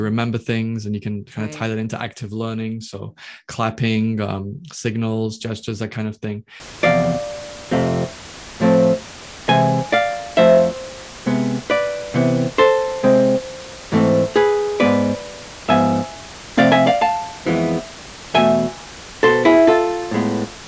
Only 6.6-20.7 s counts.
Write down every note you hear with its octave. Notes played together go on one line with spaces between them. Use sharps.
E2 C3 F3 D5 F5
F2 C3 F3 A3 C4
A2 F3 A3 C4
C3 E3 G#3 G#5
D5 F5
F2 C3 F3 A3 C5 E5
C3 G#3 B3
B4 D5
C3 E3 B3
A4 C5
C3 G#3 C4
G#2 E3 A3 C4
G#4 B4
G#2 G#3 B3 B4 D5
G#2 F3 B3 E5 G#5
C3 F3 A3 C4 D5 F5
E5 G#5
D5 F5
F5 A5
F2 E3 G#3 B3
E2 B2 A3 E5 G#5
B2 B3 A4 C5
E4 G#4
F4 A4
A2 G#3 B3